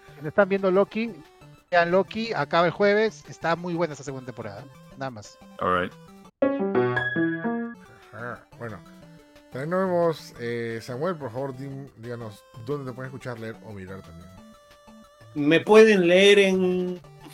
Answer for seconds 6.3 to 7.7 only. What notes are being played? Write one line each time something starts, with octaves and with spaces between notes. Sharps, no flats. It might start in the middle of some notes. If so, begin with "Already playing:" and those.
C#4
G3
B2
G#6
E3
A#3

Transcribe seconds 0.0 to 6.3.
si están viendo Loki, vean Loki, acaba el jueves, está muy buena esa segunda temporada. Nada más. Alright.